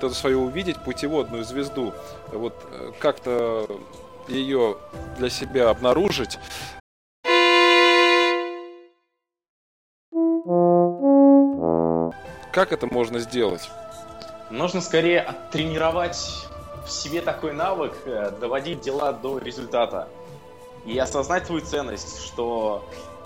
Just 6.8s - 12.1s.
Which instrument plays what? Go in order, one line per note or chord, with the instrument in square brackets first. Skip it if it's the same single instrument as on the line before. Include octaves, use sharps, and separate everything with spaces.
[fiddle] F4 B4
[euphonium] E4
F3
C#4
E2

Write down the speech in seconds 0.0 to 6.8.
это свое, увидеть путеводную звезду, вот э, как-то ее для себя обнаружить.